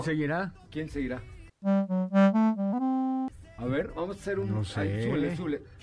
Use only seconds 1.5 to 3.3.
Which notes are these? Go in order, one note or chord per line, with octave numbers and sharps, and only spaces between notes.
G3
F#3
G3
A3
G3
B3
C4